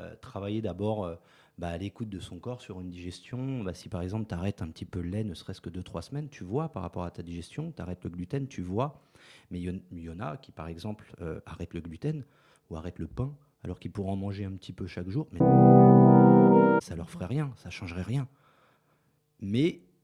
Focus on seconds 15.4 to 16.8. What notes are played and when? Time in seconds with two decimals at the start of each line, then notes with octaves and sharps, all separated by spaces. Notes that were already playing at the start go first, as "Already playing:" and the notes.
Already playing: C2 C3 E3 G3 B3
16.03 A#4
16.48 A#4